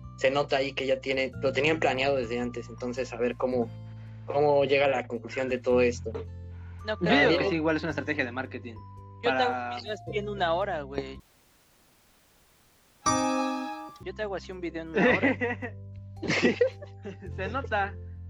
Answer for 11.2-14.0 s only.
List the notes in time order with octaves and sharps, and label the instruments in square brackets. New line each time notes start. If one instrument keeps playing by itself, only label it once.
[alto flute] C4 [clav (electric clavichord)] D#4 [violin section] G#5 E6 [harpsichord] D6